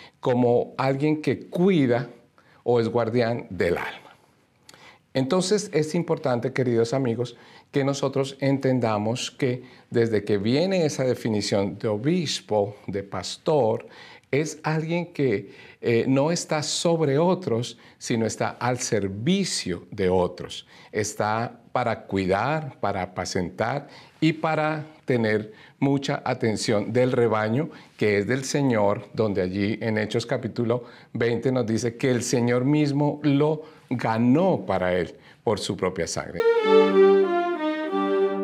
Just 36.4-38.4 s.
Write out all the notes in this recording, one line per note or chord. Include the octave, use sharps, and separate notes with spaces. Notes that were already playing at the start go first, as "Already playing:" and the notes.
Already playing: A#4
G3 D4 A4
G4
F4
D#4
G3 D4 G4